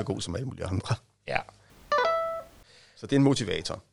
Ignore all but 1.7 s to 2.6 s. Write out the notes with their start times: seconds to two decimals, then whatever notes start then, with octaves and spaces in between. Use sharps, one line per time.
1.92 D5
1.98 B4
2.05 E5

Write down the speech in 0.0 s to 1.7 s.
så god som alle mulige andre. Ja,